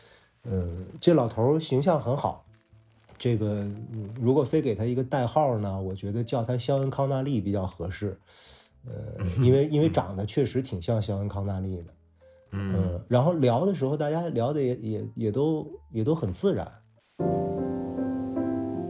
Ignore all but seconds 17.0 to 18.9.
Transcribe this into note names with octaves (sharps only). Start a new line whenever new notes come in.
G1 F2 C3 F3 D4 F4
C4
C4
C4 E4
F3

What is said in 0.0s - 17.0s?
嗯，这老头形象很好。这个如果非给他一个代号呢，我觉得叫他肖恩康纳利比较合适，呃，因为因为长得确实挺像肖恩康纳利的，嗯，然后聊的时候大家聊的也也也都也都很自然，